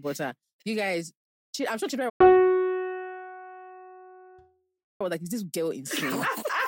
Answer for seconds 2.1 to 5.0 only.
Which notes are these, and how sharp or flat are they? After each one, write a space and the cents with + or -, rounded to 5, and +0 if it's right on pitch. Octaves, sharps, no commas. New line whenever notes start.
F#4 +0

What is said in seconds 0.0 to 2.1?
butter. You guys, she, I'm sure Chidera